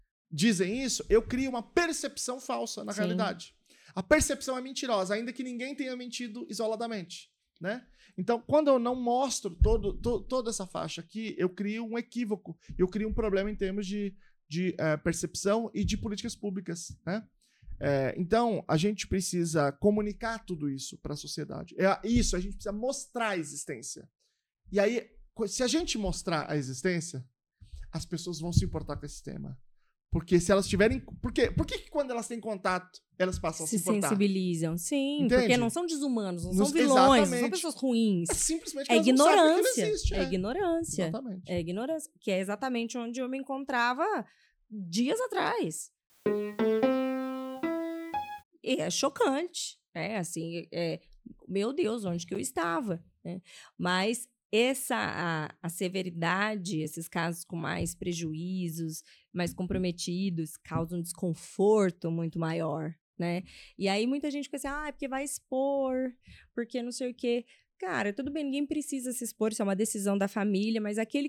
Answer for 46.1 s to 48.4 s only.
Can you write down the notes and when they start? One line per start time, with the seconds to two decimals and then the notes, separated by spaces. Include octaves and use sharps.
46.26 G#3
46.59 A3
46.83 C4
47.63 E4
48.14 G#5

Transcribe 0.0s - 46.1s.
dizem isso, eu crio uma percepção falsa na Sim. realidade. A percepção é mentirosa, ainda que ninguém tenha mentido isoladamente. Né? Então, quando eu não mostro todo, to- toda essa faixa aqui, eu crio um equívoco, eu crio um problema em termos de, de eh, percepção e de políticas públicas. Né? Eh, então, a gente precisa comunicar tudo isso para a sociedade. É isso, a gente precisa mostrar a existência. E aí, se a gente mostrar a existência, as pessoas vão se importar com esse tema. Porque se elas tiverem. Por quê? Por que, que quando elas têm contato, elas passam a se Se sensibilizam. Sim, Entende? porque não são desumanos, não Nos- são vilões, não são pessoas ruins. É simplesmente É não ignorância. existe, É é. ignorância. Exatamente. É ignorância. Que é exatamente onde eu me encontrava dias atrás.